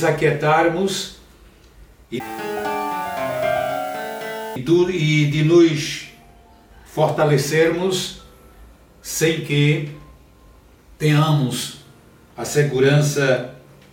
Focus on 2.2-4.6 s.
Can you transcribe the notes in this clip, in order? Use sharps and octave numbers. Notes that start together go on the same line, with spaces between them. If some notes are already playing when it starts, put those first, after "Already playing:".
Already playing: A2 G5
G#3
F#5
D4 G5
F#3
F5
C3 E5
D#5
E5
G3 F5
F#5
C#4
A3
A3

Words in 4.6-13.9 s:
de nos fortalecermos sem que tenhamos a segurança